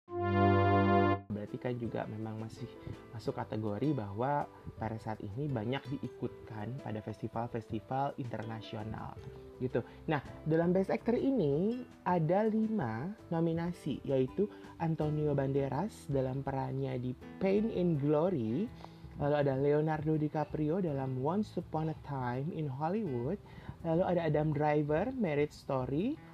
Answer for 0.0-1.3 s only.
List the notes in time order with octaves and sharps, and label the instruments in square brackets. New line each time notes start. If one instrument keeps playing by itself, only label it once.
[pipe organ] G2 F4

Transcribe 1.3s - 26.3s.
Berarti kan juga memang masih masuk kategori bahwa pada saat ini banyak diikutkan pada festival-festival internasional gitu. Nah, dalam Best Actor ini ada lima nominasi, yaitu Antonio Banderas dalam perannya di Pain and Glory, lalu ada Leonardo DiCaprio dalam Once Upon a Time in Hollywood, Lalu ada Adam Driver, Marriage Story,